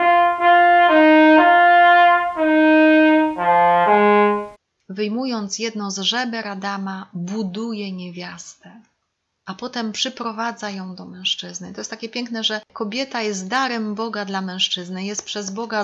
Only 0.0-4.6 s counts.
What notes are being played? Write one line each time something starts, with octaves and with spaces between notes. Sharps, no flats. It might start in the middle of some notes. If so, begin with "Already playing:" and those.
Already playing: F4
F4
D#4
F4
D#4
F3
G#3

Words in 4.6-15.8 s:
wyjmując jedno z żeber Adama, buduje niewiastę a potem przyprowadza ją do mężczyzny. To jest takie piękne, że kobieta jest darem Boga dla mężczyzny, jest przez Boga